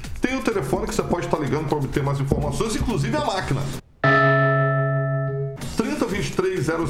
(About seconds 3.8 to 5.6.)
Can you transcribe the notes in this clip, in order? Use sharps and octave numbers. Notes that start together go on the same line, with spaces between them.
C#3 G#4 E5 E6 A6